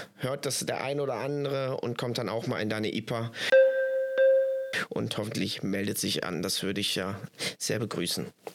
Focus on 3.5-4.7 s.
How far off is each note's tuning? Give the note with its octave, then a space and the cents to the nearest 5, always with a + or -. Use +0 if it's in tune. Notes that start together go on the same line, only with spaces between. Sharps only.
C5 +20
C5 +30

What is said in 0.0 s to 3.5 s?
hört das der ein oder andere und kommt dann auch mal in deine IPA